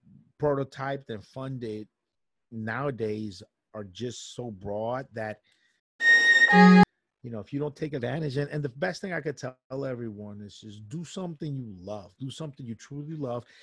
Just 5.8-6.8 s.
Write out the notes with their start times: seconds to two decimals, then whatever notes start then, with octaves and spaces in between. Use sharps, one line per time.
6.03 A#6
6.50 F#3 G#4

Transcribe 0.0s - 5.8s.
prototyped and funded nowadays are just so broad that